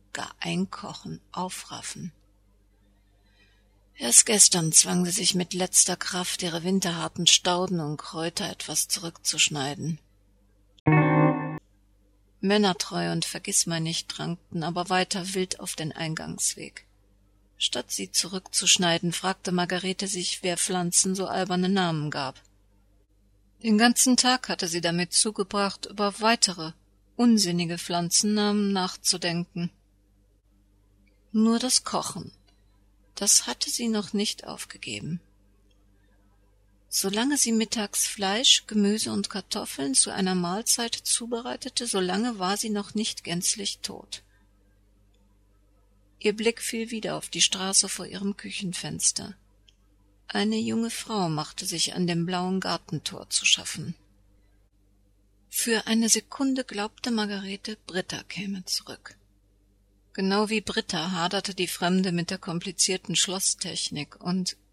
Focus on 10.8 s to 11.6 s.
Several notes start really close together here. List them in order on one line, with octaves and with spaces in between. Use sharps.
D#3 F#4 D4 C4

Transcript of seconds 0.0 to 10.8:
gar Einkochen aufraffen. Erst gestern zwang sie sich mit letzter Kraft, ihre winterharten Stauden und Kräuter etwas zurückzuschneiden.